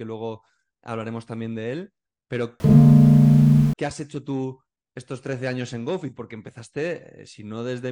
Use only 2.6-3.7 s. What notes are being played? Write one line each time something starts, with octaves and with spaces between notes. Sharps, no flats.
D3 G#3 A#3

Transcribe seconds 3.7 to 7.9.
¿qué has hecho tú estos 13 años en GoFit? Porque empezaste, eh, si no desde